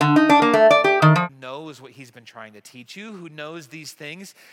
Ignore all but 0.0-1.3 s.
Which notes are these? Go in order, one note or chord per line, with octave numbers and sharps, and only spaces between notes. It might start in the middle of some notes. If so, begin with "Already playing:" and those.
D3
D#4
D4
A#3
A3
D5
G4
D#3
F3